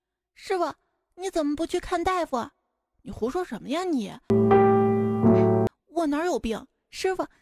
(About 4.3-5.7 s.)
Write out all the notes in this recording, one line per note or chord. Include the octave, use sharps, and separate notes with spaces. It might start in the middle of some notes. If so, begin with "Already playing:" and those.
Already playing: A2 G3 G4
G4
A2 F#3 A3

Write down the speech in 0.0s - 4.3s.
师傅，你怎么不去看大夫？你胡说什么呀你！